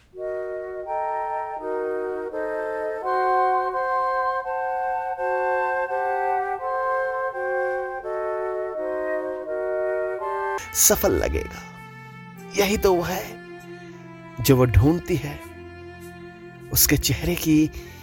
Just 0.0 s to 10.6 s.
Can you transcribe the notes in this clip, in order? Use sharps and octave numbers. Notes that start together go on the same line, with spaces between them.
F#4 A#4 D#5
A4 D#5 G5 A#5
D#4 F#4 A#4
D#4 A4 C5 D#5
F#4 C5 F#5 C6
C5 F#5 C6
C5 F#5 A5
F#4 C5 F#5 A5
G4 C5 F#5 A5
A4 C5 F#5 C6
F#4 C5 G5
F#4 A4 D#5
D#4 F#4 C5 D#5
F#4 A#4 D#5
G4 D5 A5 C6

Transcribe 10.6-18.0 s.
सफल लगेगा। यही तो वो है। जो वो ढूंढती है उसके चेहरे की